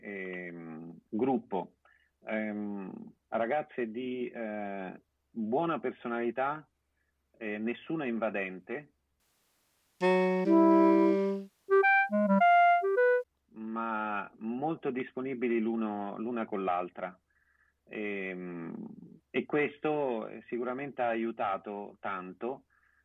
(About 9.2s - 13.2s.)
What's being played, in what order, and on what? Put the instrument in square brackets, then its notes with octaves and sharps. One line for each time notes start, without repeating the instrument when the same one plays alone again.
[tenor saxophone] F#3
[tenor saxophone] G3 [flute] E4
[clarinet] G4
G5
G#3
G3
F5
G4
B4